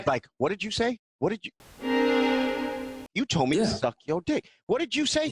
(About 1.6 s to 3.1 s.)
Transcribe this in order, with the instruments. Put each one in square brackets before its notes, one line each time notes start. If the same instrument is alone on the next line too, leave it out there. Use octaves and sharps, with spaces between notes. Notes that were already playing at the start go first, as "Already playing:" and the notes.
[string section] C4 D4 G#4 A#4